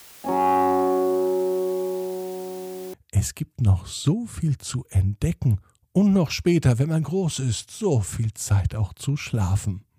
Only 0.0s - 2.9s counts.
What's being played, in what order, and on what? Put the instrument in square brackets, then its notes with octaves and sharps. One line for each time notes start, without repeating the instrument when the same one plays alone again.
[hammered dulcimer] F#3 C#4 G#5